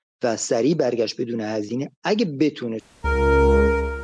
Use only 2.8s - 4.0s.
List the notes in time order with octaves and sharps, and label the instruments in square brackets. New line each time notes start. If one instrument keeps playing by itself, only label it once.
[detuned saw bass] C#2 [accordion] A#4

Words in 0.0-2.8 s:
و سریع برگشت بدون هزینه. اگه بتونه